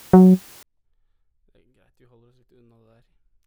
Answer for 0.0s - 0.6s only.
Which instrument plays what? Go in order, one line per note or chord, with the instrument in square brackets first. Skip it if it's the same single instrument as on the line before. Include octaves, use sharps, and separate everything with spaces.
[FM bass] F#3